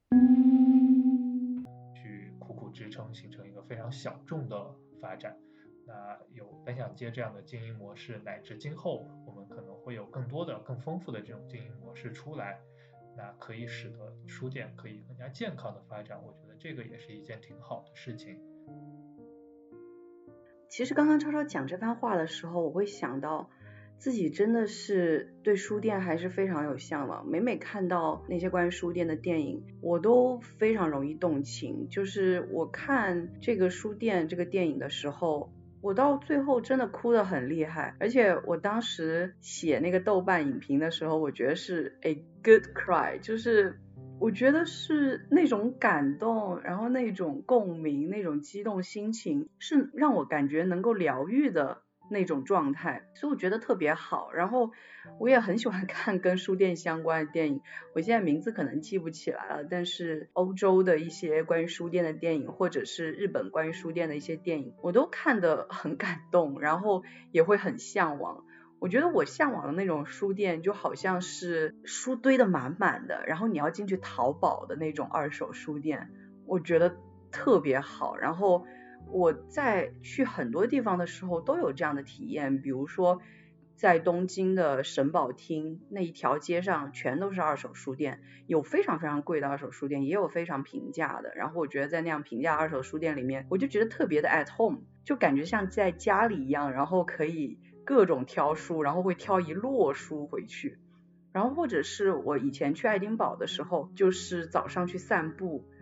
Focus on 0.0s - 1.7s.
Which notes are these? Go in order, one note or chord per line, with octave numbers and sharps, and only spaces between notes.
B3 C4